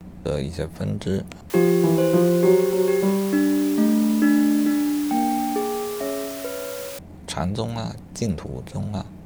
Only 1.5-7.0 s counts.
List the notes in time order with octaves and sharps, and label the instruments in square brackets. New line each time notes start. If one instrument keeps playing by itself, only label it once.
[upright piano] F3 [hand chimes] G4
[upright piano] E3
[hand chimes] C5
[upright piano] F3
[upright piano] F#3 [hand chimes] G4
[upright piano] F#3
[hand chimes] G4
[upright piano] G3
[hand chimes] D4
A3
D4
D4
[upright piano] A#3 [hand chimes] G5
[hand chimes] G#4
[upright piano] C#4 [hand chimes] E5
[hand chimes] B4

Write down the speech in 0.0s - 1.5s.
的一些分支，